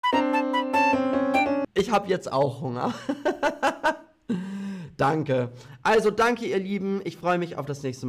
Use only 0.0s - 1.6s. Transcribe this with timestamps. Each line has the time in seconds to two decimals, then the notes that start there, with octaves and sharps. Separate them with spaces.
0.04 B5
0.13 C4 D4 A#5
0.33 A5
0.53 B5
0.73 C#4 A5
0.93 C4
1.13 C#4
1.34 D4 G5
1.46 C#4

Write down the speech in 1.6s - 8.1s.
Ich habe jetzt auch Hunger. danke. Also danke, ihr Lieben. Ich freue mich auf das nächste